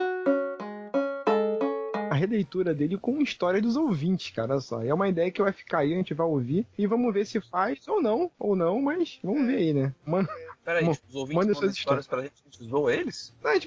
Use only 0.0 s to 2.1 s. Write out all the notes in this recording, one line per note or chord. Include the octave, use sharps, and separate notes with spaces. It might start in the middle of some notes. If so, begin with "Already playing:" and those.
Already playing: F#4
C#4
G#3
C#4
G#3 A4
C#4
G#3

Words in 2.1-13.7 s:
releitura dele com história dos ouvintes, cara. Olha só. É uma ideia que vai ficar aí, a gente vai ouvir e vamos ver se faz ou não, ou não, mas vamos ver aí, né? Mano, Pera aí, Mo- tipo, os ouvintes manda mandam suas histórias pra gente, a gente zoa eles? a gente